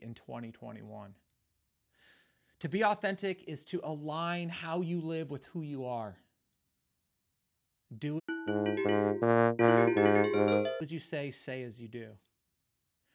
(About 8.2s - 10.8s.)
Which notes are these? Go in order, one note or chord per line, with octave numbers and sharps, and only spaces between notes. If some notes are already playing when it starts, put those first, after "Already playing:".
E4
G#2 E4
F4
G4
G#2 F4
A#2
A#2 F4
E4
G4
F4
G#2 G4
F4
G4
G#4
G#2 C5
C5
A#4
E5